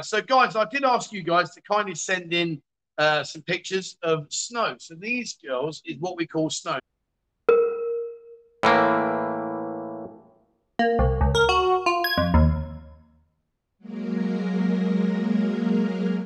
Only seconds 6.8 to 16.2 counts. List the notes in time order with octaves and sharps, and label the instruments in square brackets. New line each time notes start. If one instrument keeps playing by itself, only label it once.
[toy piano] A#4
[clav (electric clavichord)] A2 E3 A#3
[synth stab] A#3
C2
C#2
A#4
F#4
F4
G#6
F2
D#2
[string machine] F#3 G#3 A#3 A#4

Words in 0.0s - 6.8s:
So, guys, I did ask you guys to kindly send in uh, some pictures of snow. So, these girls is what we call snow.